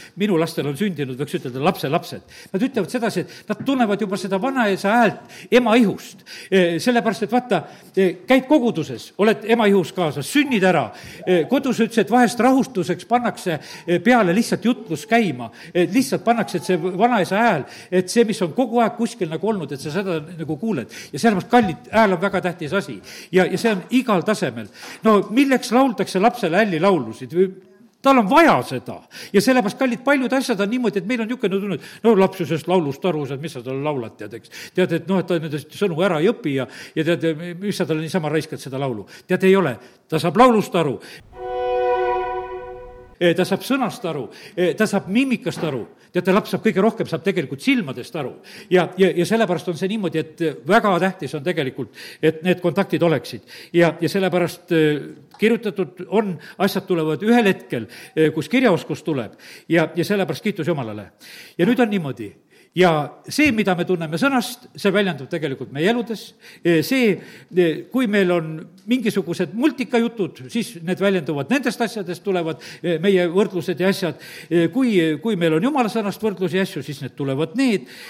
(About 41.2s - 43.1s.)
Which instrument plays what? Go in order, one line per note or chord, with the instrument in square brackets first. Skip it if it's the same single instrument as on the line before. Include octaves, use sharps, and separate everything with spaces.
[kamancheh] F#4 B4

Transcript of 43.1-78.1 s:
ta saab sõnast aru, ta saab miimikast aru. teate, laps saab kõige rohkem, saab tegelikult silmadest aru. ja, ja, ja sellepärast on see niimoodi, et väga tähtis on tegelikult, et need kontaktid oleksid. ja, ja sellepärast kirjutatud on, asjad tulevad ühel hetkel, kus kirjaoskus tuleb ja, ja sellepärast kiitus Jumalale. ja nüüd on niimoodi, ja see, mida me tunneme sõnast, see väljendub tegelikult meie eludes, see, kui meil on mingisugused multikajutud, siis need väljenduvad nendest asjadest, tulevad meie võrdlused ja asjad, kui, kui meil on jumala sõnast võrdlusi ja asju, siis need tulevad need.